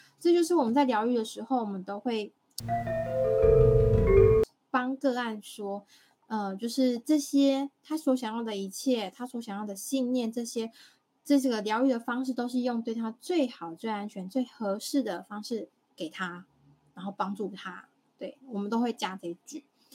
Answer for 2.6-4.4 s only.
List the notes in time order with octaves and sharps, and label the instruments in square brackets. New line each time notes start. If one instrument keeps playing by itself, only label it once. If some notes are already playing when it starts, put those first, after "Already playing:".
Already playing: [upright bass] A#2
[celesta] F5
E5
C5
A4
A#4
[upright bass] C3 [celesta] A4
[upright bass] A#2
A2
F2
G2
[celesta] G4
[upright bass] A#2 [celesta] A4